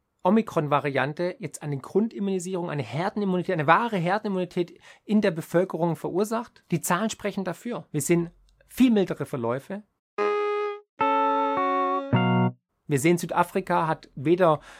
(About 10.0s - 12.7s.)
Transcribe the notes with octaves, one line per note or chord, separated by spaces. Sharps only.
G#4
C#4 A4
F#4
B2 F#3 F5